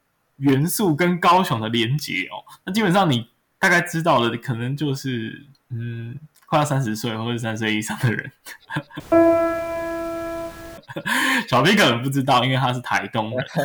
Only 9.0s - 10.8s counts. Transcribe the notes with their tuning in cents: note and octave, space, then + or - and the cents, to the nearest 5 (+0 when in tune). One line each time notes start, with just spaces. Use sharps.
E4 +20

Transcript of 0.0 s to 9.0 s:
元素跟高雄的连接哦，那基本上你大概知道的，可能就是嗯，快要三十岁或者三十岁以上的人。